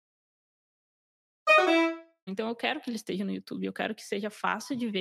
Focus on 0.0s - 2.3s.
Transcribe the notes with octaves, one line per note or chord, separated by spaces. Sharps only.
D#5
F#4
E4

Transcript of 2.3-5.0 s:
Então eu quero que ele esteja no YouTube, eu quero que seja fácil de ver,